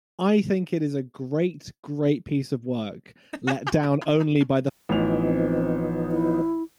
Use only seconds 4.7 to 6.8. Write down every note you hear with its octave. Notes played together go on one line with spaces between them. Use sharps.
A1 E3 F3 B3 D#4 F7
C4
E4